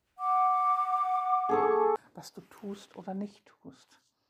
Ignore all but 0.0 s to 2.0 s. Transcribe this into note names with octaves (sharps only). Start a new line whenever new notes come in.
F#5 D6
G#4 A4 C#6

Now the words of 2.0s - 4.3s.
was du tust oder nicht tust.